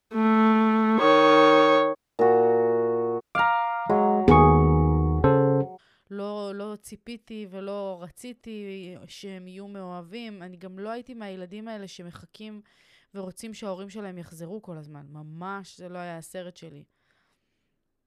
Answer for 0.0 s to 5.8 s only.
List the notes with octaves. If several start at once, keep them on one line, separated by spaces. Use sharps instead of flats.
A3
D#3 C#5
A#2 F#4
F5 A#5 D6 F6
F#3 G#3
D#2 D#3 B3 G#4 C#6
C#3 A4 C5